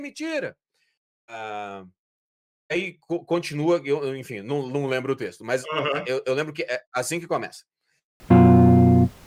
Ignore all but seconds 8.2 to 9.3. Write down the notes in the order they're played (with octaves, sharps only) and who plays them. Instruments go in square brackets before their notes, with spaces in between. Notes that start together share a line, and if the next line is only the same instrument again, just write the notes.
[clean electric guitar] F#2 B2 F4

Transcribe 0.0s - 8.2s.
me tira. Ah, aí co continua, eu, enfim, não, não lembro o texto, mas uhum. eu, eu, lembro que é assim que começa.